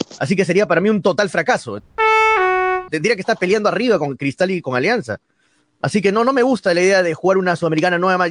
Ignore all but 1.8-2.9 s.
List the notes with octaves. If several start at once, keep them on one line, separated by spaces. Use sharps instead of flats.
A4
F#4